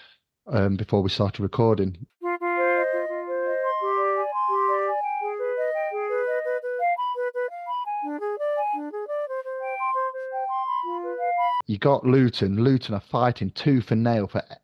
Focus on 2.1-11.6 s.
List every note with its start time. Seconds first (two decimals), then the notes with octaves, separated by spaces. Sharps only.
2.22 F4
2.39 F4
2.57 C5
2.74 D#5
2.92 F4
3.09 F4
3.27 C5
3.44 D#5
3.62 C6
3.80 G4
3.98 D5
4.15 G#5
4.32 C6
4.50 G4
4.68 D5
4.86 G#5
5.03 G5
5.20 G#4
5.38 B4
5.56 D#5
5.74 G5
5.91 G#4
6.09 B4
6.26 D#5
6.44 B4
6.61 B4
6.79 F5
6.97 B5
7.15 B4
7.32 B4
7.49 F5
7.67 B5
7.85 G#5
8.02 D4
8.20 G#4
8.37 D5
8.55 G#5
8.73 D4
8.90 G#4
9.08 D5
9.26 C5
9.43 C5
9.61 G5
9.78 C6
9.96 C5
10.13 C5
10.31 G5
10.49 C6
10.66 B5
10.83 F4
11.01 B4
11.18 F5
11.36 B5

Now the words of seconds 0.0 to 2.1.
um, before we started recording.